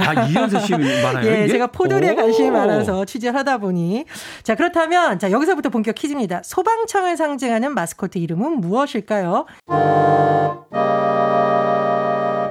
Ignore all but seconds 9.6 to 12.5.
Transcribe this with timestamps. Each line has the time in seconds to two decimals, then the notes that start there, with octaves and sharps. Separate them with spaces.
9.69 G2 D3 D#3 F4
10.73 C#3 G3 A#3 D#5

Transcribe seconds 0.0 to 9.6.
아, 이현세 씨 만화요? 예, 제가 포도리에 관심이 많아서 취재를 하다 보니. 자, 그렇다면, 자, 여기서부터 본격 퀴즈입니다. 소방청을 상징하는 마스코트 이름은 무엇일까요?